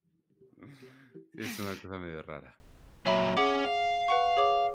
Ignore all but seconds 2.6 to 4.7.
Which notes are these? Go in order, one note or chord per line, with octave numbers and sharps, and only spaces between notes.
A#2 F#3 C#5 E5 B5
C#4 G#4 F#5 D6
F5
B4 F#5 C#6
G#4 C#5 D6